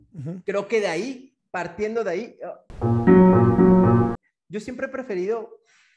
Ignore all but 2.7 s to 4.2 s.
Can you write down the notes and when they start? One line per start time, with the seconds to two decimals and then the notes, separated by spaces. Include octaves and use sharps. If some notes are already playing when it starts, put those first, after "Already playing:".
2.82 A#2
3.07 F#3
3.33 A#2
3.58 F#3
3.83 A#2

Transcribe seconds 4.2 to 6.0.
yo siempre he preferido